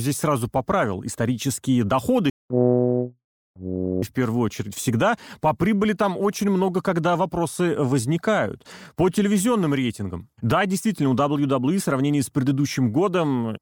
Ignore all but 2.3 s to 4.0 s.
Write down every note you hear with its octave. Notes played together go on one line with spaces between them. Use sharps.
B2
F#2